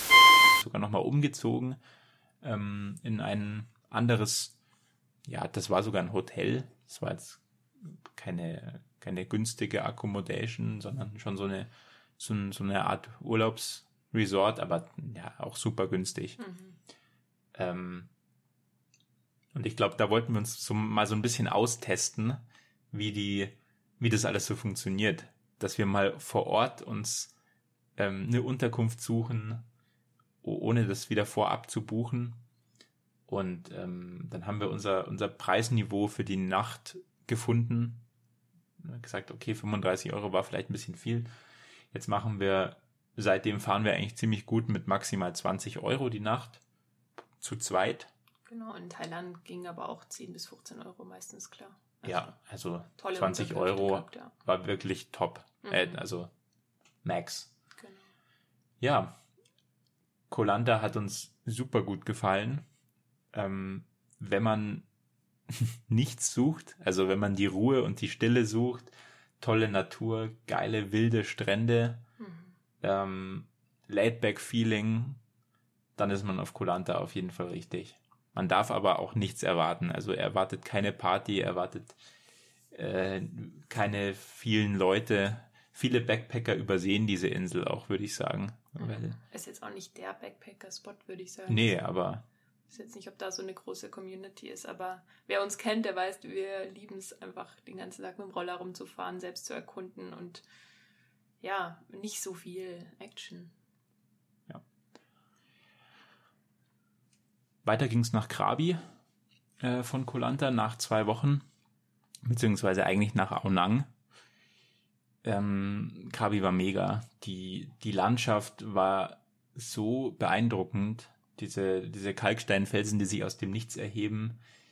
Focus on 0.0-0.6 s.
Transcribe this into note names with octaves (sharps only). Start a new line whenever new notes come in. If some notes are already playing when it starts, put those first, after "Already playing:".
C6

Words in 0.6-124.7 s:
sogar nochmal umgezogen ähm, in ein anderes, ja, das war sogar ein Hotel. Das war jetzt keine, keine günstige Accommodation, sondern schon so eine, so, so eine Art Urlaubsresort, aber ja, auch super günstig. Mhm. Ähm, und ich glaube, da wollten wir uns so mal so ein bisschen austesten, wie die, wie das alles so funktioniert. Dass wir mal vor Ort uns ähm, eine Unterkunft suchen, ohne das wieder vorab zu buchen. Und ähm, dann haben wir unser, unser Preisniveau für die Nacht gefunden. Gesagt, okay, 35 Euro war vielleicht ein bisschen viel. Jetzt machen wir, seitdem fahren wir eigentlich ziemlich gut mit maximal 20 Euro die Nacht. Zu zweit. Genau, in Thailand ging aber auch 10 bis 15 Euro meistens klar. Also ja, also 20 Euro gehabt, ja. war wirklich top. Mhm. Äh, also Max. Genau. Ja, Kolanda hat uns super gut gefallen. Ähm, wenn man nichts sucht, also wenn man die Ruhe und die Stille sucht, tolle Natur, geile wilde Strände, mhm. ähm, Laidback-Feeling, dann ist man auf Kolanta auf jeden Fall richtig. Man darf aber auch nichts erwarten. Also er erwartet keine Party, er erwartet äh, keine vielen Leute. Viele Backpacker übersehen diese Insel auch, würde ich sagen. Mhm. Ist jetzt auch nicht der Backpacker-Spot, würde ich sagen. Nee, aber. Ich weiß jetzt nicht, ob da so eine große Community ist, aber wer uns kennt, der weiß, wir lieben es einfach, den ganzen Tag mit dem Roller rumzufahren, selbst zu erkunden und ja, nicht so viel Action. Weiter ging es nach Krabi äh, von Kolanta nach zwei Wochen, beziehungsweise eigentlich nach Aonang. Ähm, Krabi war mega. Die, die Landschaft war so beeindruckend. Diese, diese Kalksteinfelsen, die sich aus dem Nichts erheben.